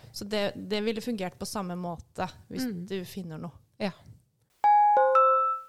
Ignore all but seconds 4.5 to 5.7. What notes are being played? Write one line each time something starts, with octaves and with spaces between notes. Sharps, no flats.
G#5
C5
E6